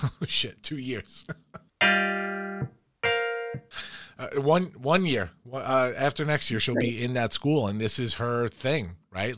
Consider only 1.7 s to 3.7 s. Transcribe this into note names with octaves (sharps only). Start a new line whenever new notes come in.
G3 F4 G4 D5 D#5 F5
A#4 C5 F5